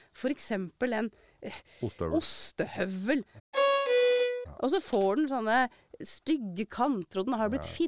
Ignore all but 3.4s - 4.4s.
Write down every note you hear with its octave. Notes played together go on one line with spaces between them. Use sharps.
C#5
B4